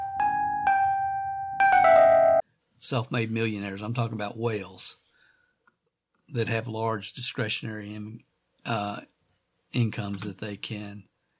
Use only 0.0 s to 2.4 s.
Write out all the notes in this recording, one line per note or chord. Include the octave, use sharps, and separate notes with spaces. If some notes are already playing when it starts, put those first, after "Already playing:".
Already playing: G5
G#5
G5
G5
F#5
E5
D#5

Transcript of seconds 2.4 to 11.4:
self-made millionaires. I'm talking about whales that have large discretionary uh, incomes that they can